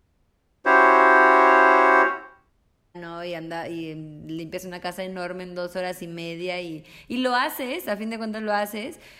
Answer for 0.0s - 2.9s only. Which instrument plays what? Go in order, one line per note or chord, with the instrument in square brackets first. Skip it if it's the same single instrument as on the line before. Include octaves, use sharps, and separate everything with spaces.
[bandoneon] C#4 E4 F#4 G4 C5 C#5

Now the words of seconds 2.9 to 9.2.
¿no? Y anda y limpias una casa enorme en dos horas y media y, y lo haces, a fin de cuentas lo haces,